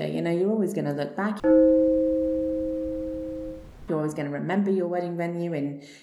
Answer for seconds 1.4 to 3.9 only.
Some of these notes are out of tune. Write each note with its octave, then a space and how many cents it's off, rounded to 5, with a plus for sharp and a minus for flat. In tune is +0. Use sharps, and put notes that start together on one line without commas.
D#4 +35 C5 +0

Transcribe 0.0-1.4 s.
You know, you're always going to look back.